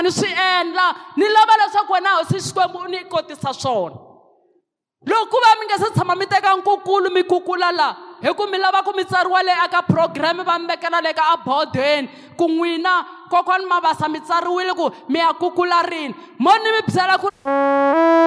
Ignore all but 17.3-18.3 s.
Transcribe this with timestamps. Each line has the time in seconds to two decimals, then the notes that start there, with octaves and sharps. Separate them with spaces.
17.47 C#4
17.93 E4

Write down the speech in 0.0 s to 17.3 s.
ni swi endla ni lava leswaku wena hosi xikwembu u ni kotisa swona. Loko ku va mi nge se tshama mi teka nkukulu mi kukula laha hi ku mi lava ku mi tsariwa le aka program va mi vekela le ka abodweni ku n'wina kokwani mavasa mi tsariwile ku mi ya kukula rini mo ni mi byela ku